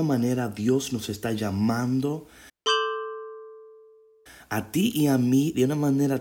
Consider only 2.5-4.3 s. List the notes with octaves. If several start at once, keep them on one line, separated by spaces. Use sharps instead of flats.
A4 C6 D6 G6 E7 F#7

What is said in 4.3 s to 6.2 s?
a ti y a mí de una manera